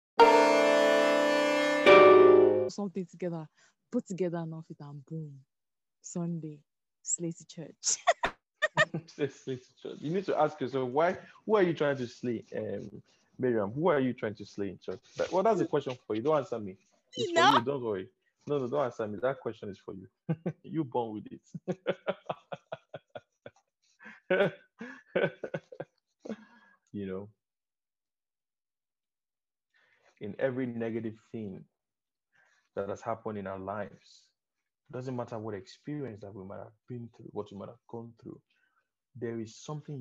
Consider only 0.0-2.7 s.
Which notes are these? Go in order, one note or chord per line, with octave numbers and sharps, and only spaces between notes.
E3 A3 C4 D4 A#4
G#2 F#4 G4 D5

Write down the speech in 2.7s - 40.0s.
something together, put together an outfit, and boom, Sunday, slay to church. you need to ask yourself why who are you trying to slay um miriam? Who are you trying to slay in church? Well that's a question for you. Don't answer me. It's no. for you. Don't worry no no don't answer me. That question is for you. You born with it. You know in every negative thing that has happened in our lives doesn't matter what experience that we might have been through what we might have gone through there is something